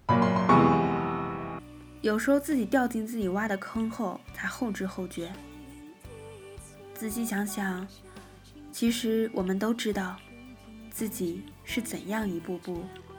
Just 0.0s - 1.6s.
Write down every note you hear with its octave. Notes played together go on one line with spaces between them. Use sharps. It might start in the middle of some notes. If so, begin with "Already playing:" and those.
A#2 F#3 A#3 B5
C6
C6
F2 C3 E3 G#3 B3 C#6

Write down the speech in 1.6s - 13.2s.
有时候自己掉进自己挖的坑后，才后知后觉。仔细想想，其实我们都知道，自己是怎样一步步